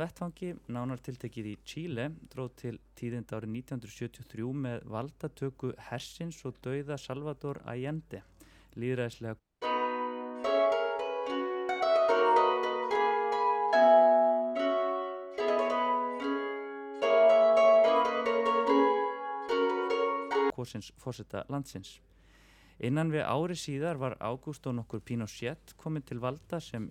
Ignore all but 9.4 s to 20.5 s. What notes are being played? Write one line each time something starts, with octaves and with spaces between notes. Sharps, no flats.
B3 D#4 F#4 B4 D#5
C#4 G#4 C#5 E5
A#4
B4
C#4 F#4
F#5
E5
D#5
A#3 D#4 F#4 A#4 C#5
B4 D#5
B4 D#5
A#3 E4 G#4 G#5 B5
G#5 B5
B3 F#4 E5 G#5
C#4 F#4 C#5 E5
B3 E4 G#4 E5
D#5
C#5
B4 D#5
C#4 E4 G#4
A#3 E4 G#4 A#4 C#5
C#5 E5
C#5 E5
A#3 C#4 E4 B4 D#5
B4 D#5
A#4 C#5
A#4 C#5
C#4 G#4 B4
C#4 F#4 A#4
B4
A#4 C#5
C#4 E4 G#4 F#5 A#5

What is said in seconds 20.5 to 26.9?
kosins fórsetta landsins. Innan við ári síðar var Ágústón okkur Pinochet komin til valda sem